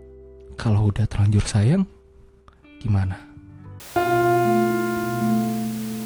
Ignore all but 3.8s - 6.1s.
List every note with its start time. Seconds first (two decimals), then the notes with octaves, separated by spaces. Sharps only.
3.96 B2 F4
4.20 B2
4.45 A3
4.70 E4
4.96 B2
5.21 A3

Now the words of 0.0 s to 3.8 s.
kalau udah terlanjur sayang gimana?